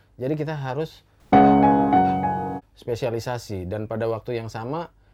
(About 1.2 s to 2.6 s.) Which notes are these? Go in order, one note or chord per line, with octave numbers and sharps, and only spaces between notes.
C#2 C#3 G#3 C#4 F#5
G#5
F#2 C#3 F#3 F#5
G#5